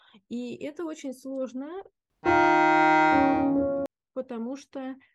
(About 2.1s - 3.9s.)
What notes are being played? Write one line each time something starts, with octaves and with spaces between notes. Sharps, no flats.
D#3 F4
C#4
C#4
C#4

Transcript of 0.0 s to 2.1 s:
И это очень сложно,